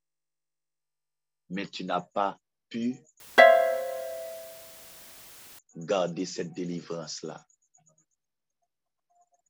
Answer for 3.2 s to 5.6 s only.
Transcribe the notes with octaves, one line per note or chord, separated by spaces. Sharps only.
C5 C#5 E5 F5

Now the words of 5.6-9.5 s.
garder cette délivrance-là.